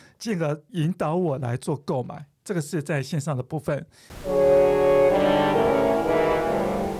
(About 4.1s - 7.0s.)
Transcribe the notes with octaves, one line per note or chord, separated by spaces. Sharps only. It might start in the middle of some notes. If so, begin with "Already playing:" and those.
D3 F#3 G#4 C#5
G#2 D3 G3
D2 A2 E3 C#4 A#4
D#2 G#2 B2 E3 A#4 B4
D2 A2 F3 G3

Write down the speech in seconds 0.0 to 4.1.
进而引导我来做购买。这个是在线上的部分。